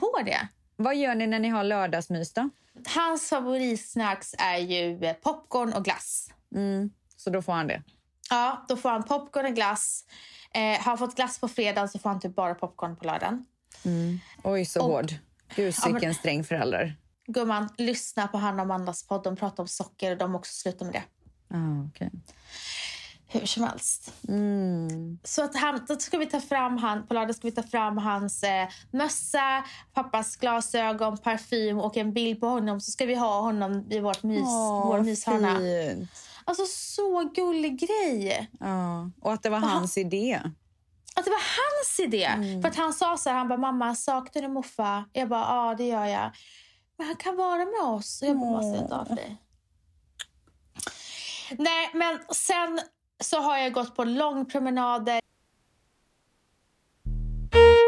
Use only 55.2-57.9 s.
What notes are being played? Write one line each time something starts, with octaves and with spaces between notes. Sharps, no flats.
D#1
D#2 A#4